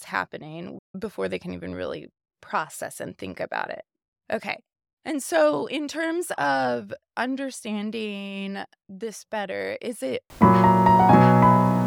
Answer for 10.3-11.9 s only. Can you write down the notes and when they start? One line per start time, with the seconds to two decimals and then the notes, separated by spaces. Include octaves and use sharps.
10.41 A#2 F#3 B5
10.64 A#5
10.86 A#5
10.99 F#5
11.09 B2 F#3 G#5
11.42 B5